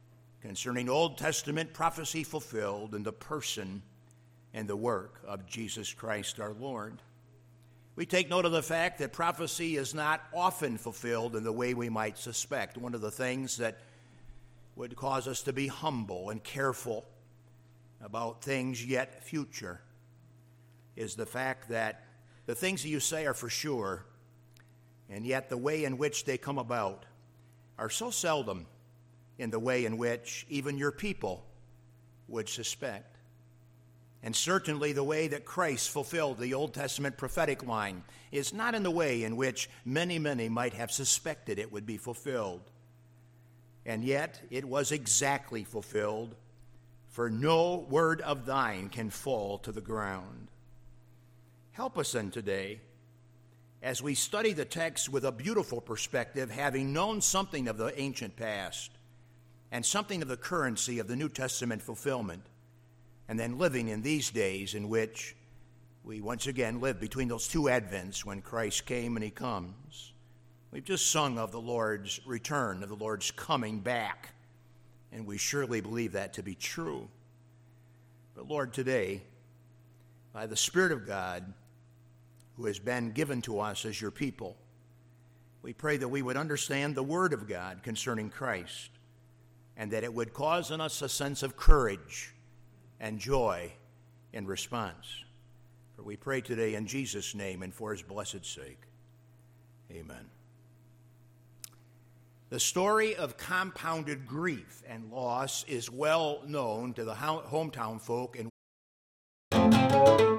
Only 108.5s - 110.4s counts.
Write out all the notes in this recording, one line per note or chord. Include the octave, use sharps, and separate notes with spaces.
F2 A3 C4
C3 F3 C4
C#3 C#4
D3 E4
A3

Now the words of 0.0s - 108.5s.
concerning Old Testament prophecy fulfilled in the person and the work of Jesus Christ our Lord. We take note of the fact that prophecy is not often fulfilled in the way we might suspect. One of the things that would cause us to be humble and careful about things yet future is the fact that the things that you say are for sure, and yet the way in which they come about are so seldom in the way in which even your people would suspect. And certainly, the way that Christ fulfilled the Old Testament prophetic line is not in the way in which many, many might have suspected it would be fulfilled. And yet, it was exactly fulfilled for no word of thine can fall to the ground. Help us then today as we study the text with a beautiful perspective, having known something of the ancient past and something of the currency of the New Testament fulfillment, and then living in these days in which we once again live between those two advents when Christ came and he comes. We've just sung of the Lord's return, of the Lord's coming back and we surely believe that to be true. But Lord, today, by the Spirit of God who has been given to us as your people, we pray that we would understand the Word of God concerning Christ and that it would cause in us a sense of courage and joy in response. For we pray today in Jesus' name and for his blessed sake. Amen. The story of compounded grief and loss is well known to the hometown folk in